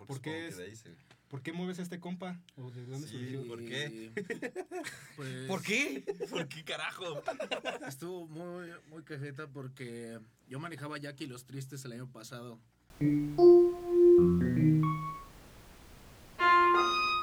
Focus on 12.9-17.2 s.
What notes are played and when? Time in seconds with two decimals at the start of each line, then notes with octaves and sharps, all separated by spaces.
13.01 D3
13.38 F4
14.18 F2
14.41 B2
14.56 D#3
14.83 C#6
16.39 F4
16.76 D#6